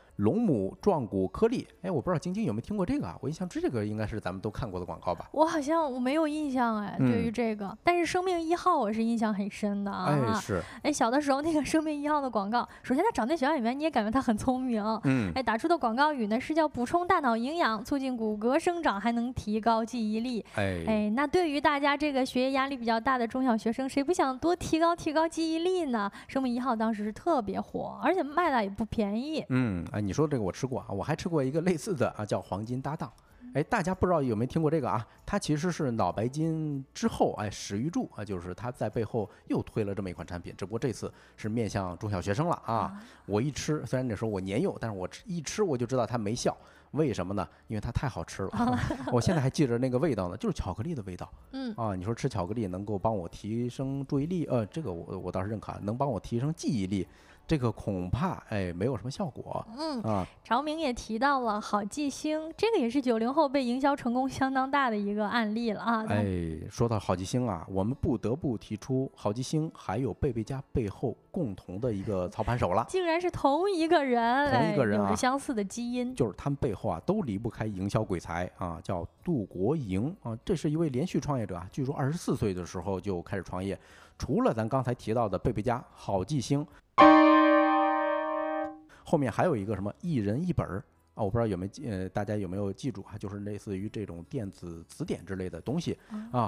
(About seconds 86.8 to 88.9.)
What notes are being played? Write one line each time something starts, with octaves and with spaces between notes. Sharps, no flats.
D#4 D5 G5 C6 C#6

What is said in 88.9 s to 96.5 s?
后面还有一个什么一人一本儿啊？我不知道有没有记，呃，大家有没有记住啊？就是类似于这种电子词典之类的东西啊。